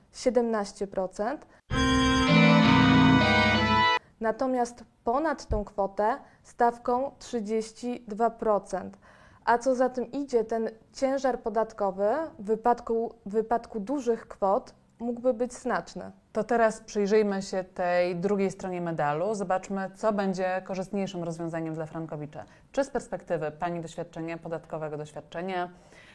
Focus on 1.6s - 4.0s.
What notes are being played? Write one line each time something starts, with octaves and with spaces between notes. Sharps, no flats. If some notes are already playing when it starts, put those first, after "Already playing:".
D1 C2 C4 A#4 G6 G#6
E3 A3 A#3 D4 B4 F#5
D2 G#2 C3 E3 D#4
D#4 G5
E4 A4 B4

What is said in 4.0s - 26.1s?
natomiast ponad tą kwotę stawką 32%. A co za tym idzie, ten ciężar podatkowy w wypadku, w wypadku dużych kwot mógłby być znaczny. To teraz przyjrzyjmy się tej drugiej stronie medalu. Zobaczmy, co będzie korzystniejszym rozwiązaniem dla Frankowicza. Czy z perspektywy Pani doświadczenia, podatkowego doświadczenia,